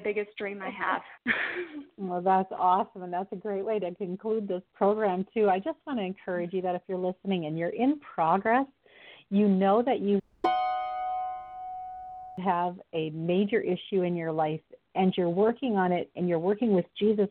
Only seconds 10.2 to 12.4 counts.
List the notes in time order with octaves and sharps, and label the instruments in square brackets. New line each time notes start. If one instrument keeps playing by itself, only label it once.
[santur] D#5 F#5 C6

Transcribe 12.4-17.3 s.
have a major issue in your life, and you're working on it, and you're working with Jesus